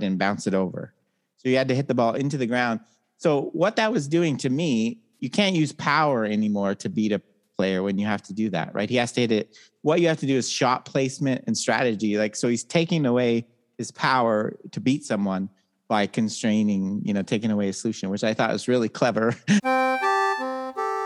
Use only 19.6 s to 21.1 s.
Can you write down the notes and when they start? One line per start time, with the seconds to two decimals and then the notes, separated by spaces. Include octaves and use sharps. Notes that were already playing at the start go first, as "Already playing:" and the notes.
19.64 C4 G5
20.02 G4 A5
20.39 C4
20.77 G4 A4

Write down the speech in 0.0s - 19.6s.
and bounce it over. So you had to hit the ball into the ground. So what that was doing to me, you can't use power anymore to beat a player when you have to do that, right? He has to hit it. What you have to do is shot placement and strategy. Like so he's taking away his power to beat someone by constraining, you know, taking away a solution, which I thought was really clever